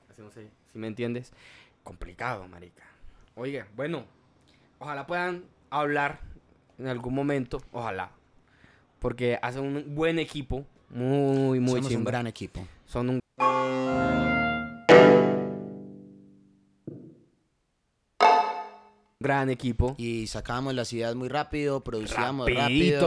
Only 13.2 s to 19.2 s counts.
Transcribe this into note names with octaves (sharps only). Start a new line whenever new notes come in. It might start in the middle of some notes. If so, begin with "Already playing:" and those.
C3 A5 C#6 D6
A#1 D#2 G#2 F5
G2 B2 D3 E3
G#3 F#5 A5